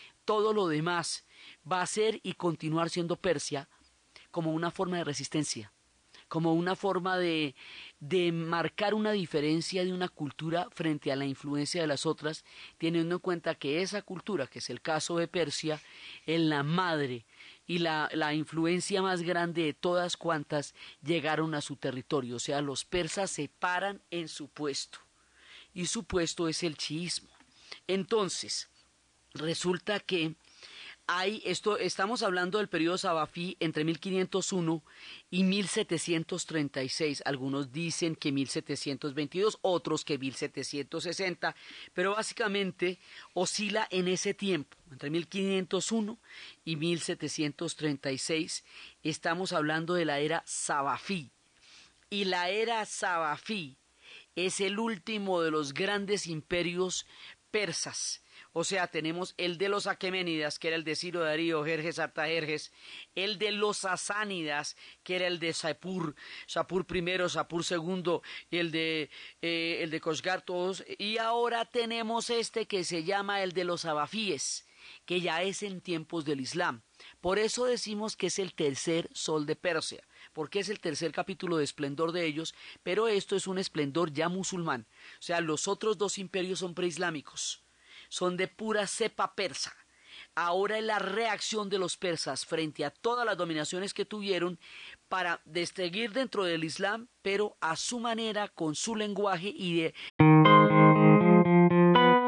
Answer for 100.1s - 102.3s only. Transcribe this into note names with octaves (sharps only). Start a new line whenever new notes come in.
D#3
G#3 C5 C6
D#3
G#3
F3
F3
F3
B3 B4 B5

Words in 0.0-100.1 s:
Todo lo demás va a ser y continuar siendo Persia como una forma de resistencia como una forma de, de marcar una diferencia de una cultura frente a la influencia de las otras, teniendo en cuenta que esa cultura, que es el caso de Persia, es la madre y la, la, influencia más grande de todas cuantas llegaron a su territorio. O sea, los persas se paran en su puesto. Y su puesto es el chiismo. Entonces, resulta que hay esto, estamos hablando del periodo Sabafí entre 1501 y 1736. Algunos dicen que 1722, otros que 1760, pero básicamente oscila en ese tiempo, entre 1501 y 1736. Estamos hablando de la era Sabafí. Y la era Sabafí es el último de los grandes imperios persas o sea, tenemos el de los Aqueménidas, que era el de Ciro Darío, Jerjes Artajerjes, el de los Sasánidas, que era el de Sapur, Sapur I, Sapur II, el de, eh, el de Kosgar, todos. Y ahora tenemos este que se llama el de los Abafíes, que ya es en tiempos del Islam. Por eso decimos que es el tercer sol de Persia, porque es el tercer capítulo de esplendor de ellos, pero esto es un esplendor ya musulmán. O sea, los otros dos imperios son preislámicos son de pura cepa persa. Ahora es la reacción de los persas frente a todas las dominaciones que tuvieron para seguir dentro del Islam, pero a su manera, con su lenguaje y